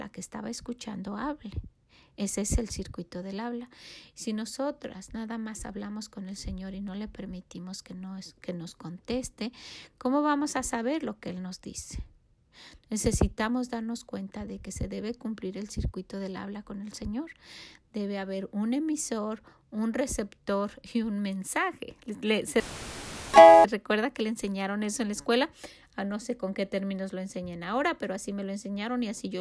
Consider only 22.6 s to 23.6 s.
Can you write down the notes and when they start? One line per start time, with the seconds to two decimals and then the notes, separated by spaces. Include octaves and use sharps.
23.34 E4 G#4 C#5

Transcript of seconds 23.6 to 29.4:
recuerda que le enseñaron eso en la escuela. A no sé con qué términos lo enseñen ahora, pero así me lo enseñaron y así yo